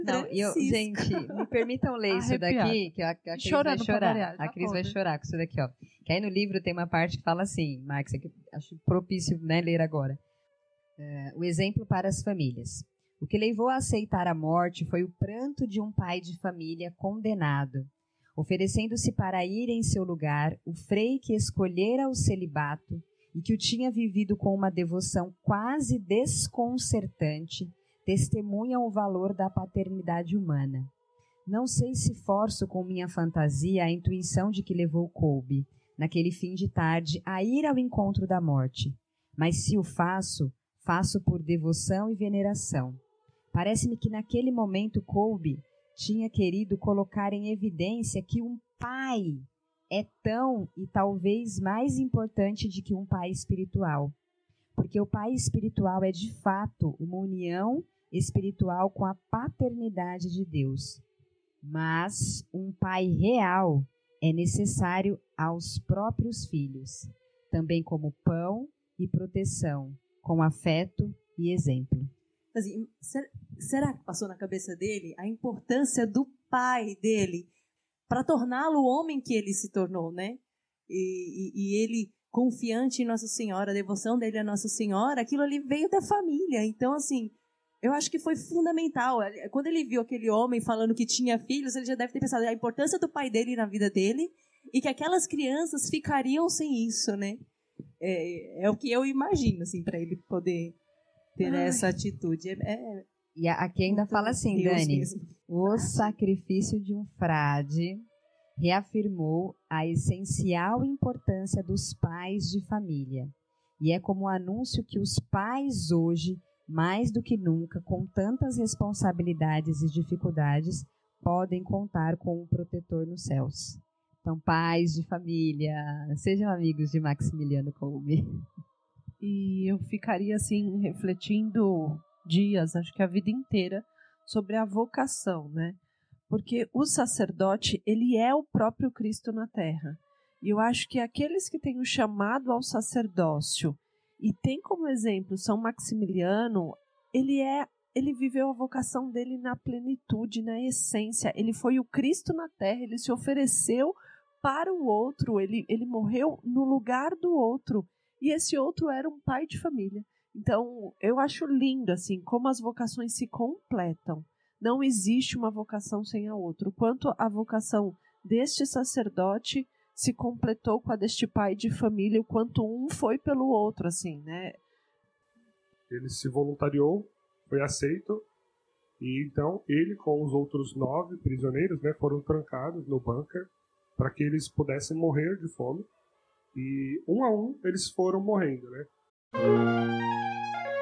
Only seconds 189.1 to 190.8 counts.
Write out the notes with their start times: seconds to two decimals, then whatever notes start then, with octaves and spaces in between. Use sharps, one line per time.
189.34 A#2 C5
189.45 G#4
189.56 F5
189.67 F5
189.78 G5
189.89 G5
190.00 A#5
190.11 G#5
190.22 G5
190.32 G#5
190.43 G#5
190.54 F5
190.65 C#5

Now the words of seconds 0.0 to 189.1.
Não, eu, gente, me permitam ler isso daqui, que a, a Cris vai chorar. a Cris vai chorar com isso daqui, ó. Que aí no livro tem uma parte que fala assim, Max, que acho propício né, ler agora. Uh, o exemplo para as famílias. O que levou a aceitar a morte foi o pranto de um pai de família condenado, oferecendo-se para ir em seu lugar o frei que escolhera o celibato e que o tinha vivido com uma devoção quase desconcertante, testemunham o valor da paternidade humana. Não sei se forço com minha fantasia a intuição de que levou Colby, naquele fim de tarde, a ir ao encontro da morte. Mas se o faço, faço por devoção e veneração. Parece-me que naquele momento Colby tinha querido colocar em evidência que um pai é tão e talvez mais importante do que um pai espiritual. Porque o pai espiritual é de fato uma união espiritual com a paternidade de Deus. Mas um pai real é necessário aos próprios filhos, também como pão e proteção, com afeto e exemplo. Assim, será que passou na cabeça dele a importância do pai dele para torná-lo o homem que ele se tornou, né? E, e, e, ele confiante em Nossa Senhora, a devoção dele a Nossa Senhora, aquilo ali veio da família. Então, assim, eu acho que foi fundamental. Quando ele viu aquele homem falando que tinha filhos, ele já deve ter pensado a importância do pai dele na vida dele e que aquelas crianças ficariam sem isso, né? É, é o que eu imagino, assim, para ele poder ter Ai. essa atitude. É, é, e aqui ainda fala assim, Deus Dani: mesmo. o sacrifício de um frade reafirmou a essencial importância dos pais de família. E é como um anúncio que os pais hoje, mais do que nunca, com tantas responsabilidades e dificuldades, podem contar com um protetor nos céus. Então, pais de família, sejam amigos de Maximiliano Kolbe. E eu ficaria assim refletindo dias, acho que a vida inteira, sobre a vocação, né? Porque o sacerdote, ele é o próprio Cristo na terra. E eu acho que aqueles que têm o chamado ao sacerdócio e tem como exemplo São Maximiliano, ele é ele viveu a vocação dele na plenitude, na essência. Ele foi o Cristo na terra, ele se ofereceu para o outro, ele, ele morreu no lugar do outro. E esse outro era um pai de família. Então, eu acho lindo, assim, como as vocações se completam. Não existe uma vocação sem a outra. Quanto a vocação deste sacerdote se completou com a deste pai de família, o quanto um foi pelo outro, assim, né? Ele se voluntariou, foi aceito, e então ele com os outros nove prisioneiros, né, foram trancados no bunker para que eles pudessem morrer de fome. E um a um eles foram morrendo, né?